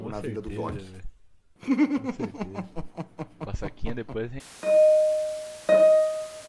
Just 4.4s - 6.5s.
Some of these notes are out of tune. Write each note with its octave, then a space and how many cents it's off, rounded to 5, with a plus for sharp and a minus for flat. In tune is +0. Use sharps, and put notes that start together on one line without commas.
D#5 -15
D#5 +5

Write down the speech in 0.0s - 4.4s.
Com na vida do certeza, velho. Com certeza. Passaquinha depois é